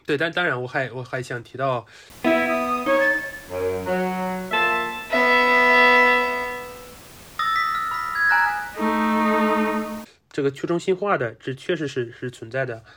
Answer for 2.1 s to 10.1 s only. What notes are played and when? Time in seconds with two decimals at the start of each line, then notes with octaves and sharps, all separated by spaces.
2.24 B3 E4 E5
2.48 D#6
2.86 D#4 C#5
3.00 A6
3.49 F#2
3.86 F#3
4.51 F3 A#3 E5 A5 C6
5.11 B3 E5
7.39 D#6 E6 A6 A#6
7.56 B6
7.75 F6
7.91 B5 B6
8.15 G#6
8.29 G#5 A#5 F#6 A#6
8.75 A3 D#4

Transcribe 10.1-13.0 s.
这个去中心化的，这确实是是存在的。